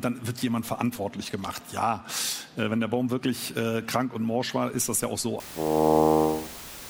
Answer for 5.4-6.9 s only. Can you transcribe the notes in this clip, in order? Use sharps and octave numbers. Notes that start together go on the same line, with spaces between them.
D#2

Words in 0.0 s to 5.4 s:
dann wird jemand verantwortlich gemacht. Ja, äh, wenn der Baum wirklich äh, krank und morsch war, ist das ja auch so.